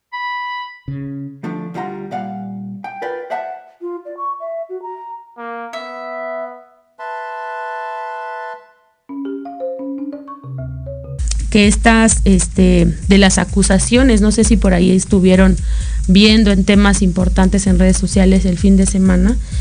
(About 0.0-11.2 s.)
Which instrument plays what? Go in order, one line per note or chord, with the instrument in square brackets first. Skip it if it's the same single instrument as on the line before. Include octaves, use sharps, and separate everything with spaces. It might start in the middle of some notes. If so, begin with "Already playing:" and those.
[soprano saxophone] B5
[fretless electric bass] C#3
[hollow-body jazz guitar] D3 F3 A3 D4
D2 G3 F4 F#5 A#5 C6
A#2 G3 D5 F5 F#5
G5
F4 A#4 B4 D5 G5
C5 D5 E5 F#5 A5
[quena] F4
D5
C#6
E5
F#4
A#5
[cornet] A#3
[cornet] B3 [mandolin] E5
[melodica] B4 E5 A5 C6
[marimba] C#4
G4
F5
C5
C#4
D4
D5
C#6
C3
D2
C#5
C#3